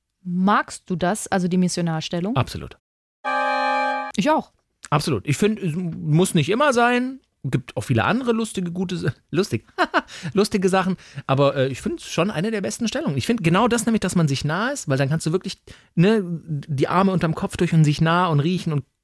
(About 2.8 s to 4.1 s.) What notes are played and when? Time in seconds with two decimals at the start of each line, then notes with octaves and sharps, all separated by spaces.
3.25 C4 D5 D#5 G5 G#5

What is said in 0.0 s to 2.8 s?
Magst du das, also die Missionarstellung? Absolut.